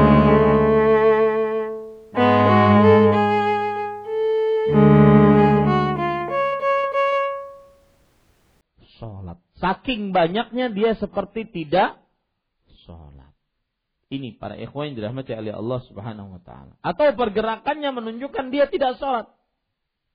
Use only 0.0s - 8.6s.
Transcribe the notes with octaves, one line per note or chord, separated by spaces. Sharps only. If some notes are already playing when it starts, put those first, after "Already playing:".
Already playing: D2 C#3 G#3
A3
G#2 G#3 B3
F#4
A4
G#4
A4
D2 D3 G#3
G#4
F#4
F4
C#5
C#5
C#5